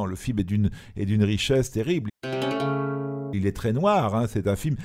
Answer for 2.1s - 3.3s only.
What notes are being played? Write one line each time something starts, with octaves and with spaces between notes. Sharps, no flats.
C3
G3
C#4
A3
C#3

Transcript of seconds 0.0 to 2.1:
Le film est d'une est d'une richesse terrible.